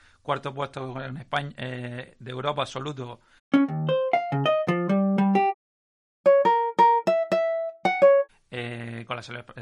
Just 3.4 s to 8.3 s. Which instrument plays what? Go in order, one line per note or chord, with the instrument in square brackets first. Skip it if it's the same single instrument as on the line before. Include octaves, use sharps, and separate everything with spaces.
[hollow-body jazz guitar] C#4
D#2
C5
F5
C#3
D#5
F3
G3
G3
G4
[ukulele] C#5
A#4
A#4
E5
E5
F#5
C#5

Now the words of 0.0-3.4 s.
cuarto puesto en España eh, de Europa absoluto